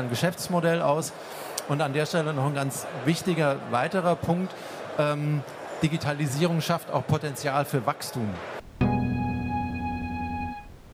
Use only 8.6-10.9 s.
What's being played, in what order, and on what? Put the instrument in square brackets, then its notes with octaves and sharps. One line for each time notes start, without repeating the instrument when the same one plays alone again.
[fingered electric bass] E1 F#2 [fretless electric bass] B2 G3 G#3 [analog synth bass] B3 [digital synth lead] G#5